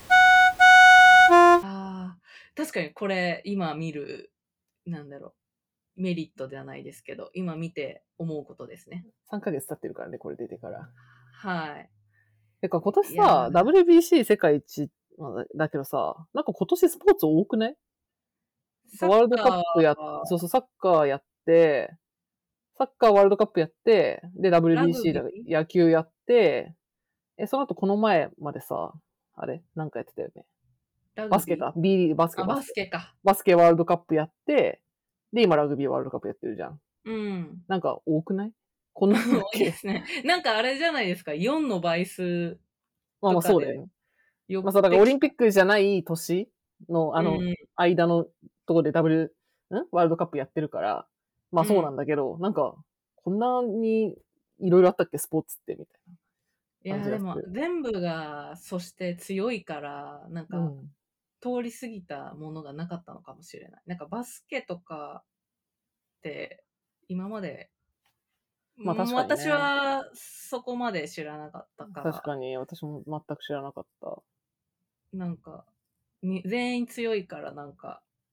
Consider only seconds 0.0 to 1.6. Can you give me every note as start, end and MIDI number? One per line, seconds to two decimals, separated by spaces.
0.11 0.47 78
0.60 1.26 78
1.30 1.54 65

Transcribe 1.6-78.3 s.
ああ、確かにこれ、今見る、なんだろう、メリットではないですけど、今見て思うことですね。3ヶ月経ってるからね、これ出てから。はい。てか今年さ、ー WBC 世界一まあだけどさ、なんか今年スポーツ多くない？ワールドカップやっ、そうそう、サッカーやって、サッカーワールドカップやって、で、WBC だビー野球やって、え、その後この前までさ、あれなんかやってたよね。バスケか。B リーグバスケ、あ、ババスケ。スケか。バスケワールドカップやって、で、今ラグビーワールドカップやってるじゃん。うん。なんか多くない？こんなの多いでけすね。なんかあれじゃないですか、4の倍数。まあまあそうだよね。よまあそう、だからオリンピックじゃない年の、あの、うん間のと ころで W、ん？ワールドカップやってるから、まあそうなんだけど、なんか、こんなにいろいろあったっけ、スポーツって、みたいいや、でも、全部が、そして強いから、なんか、な。うん。通り過ぎたものがなかったのかもしれない。なんかバスケとかって、今まで、まあ確かにね私はそこまで知らなかったから、確かに、私も全く知らなかった。なんか、に全員強いからなんか、